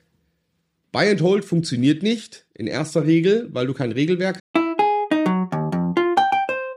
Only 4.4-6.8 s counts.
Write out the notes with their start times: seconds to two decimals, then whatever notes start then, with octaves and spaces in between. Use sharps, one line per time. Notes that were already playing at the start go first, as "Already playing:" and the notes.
4.55 E4
4.79 G#4
5.11 D#4
5.26 F#3
5.52 D#2
5.72 F2
5.97 F4
6.17 G5
6.32 G5
6.49 C5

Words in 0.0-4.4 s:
Buy and Hold funktioniert nicht in erster Regel, weil du kein Regelwerk